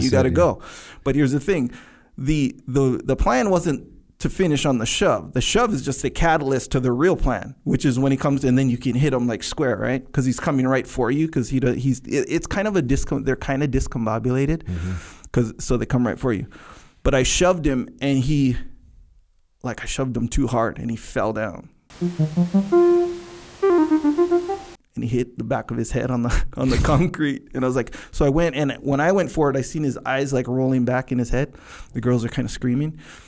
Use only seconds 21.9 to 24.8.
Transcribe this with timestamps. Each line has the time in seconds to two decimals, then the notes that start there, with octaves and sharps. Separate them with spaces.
22.01 F3
22.19 D#3
22.37 F3
22.54 G3
22.72 F4
23.62 G4
23.70 F4
23.78 D#4
23.91 D#4
24.04 D4
24.18 F4
24.31 F4
24.48 G4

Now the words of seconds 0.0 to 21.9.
You got to go. But here's the thing: the the the plan wasn't to finish on the shove. The shove is just the catalyst to the real plan, which is when he comes and then you can hit him like square, right? Because he's coming right for you. Because he do- he's it, it's kind of a discom. They're kind of discombobulated, Mm-hmm. because so they come right for you. But I shoved him, and he like I shoved him too hard and he fell down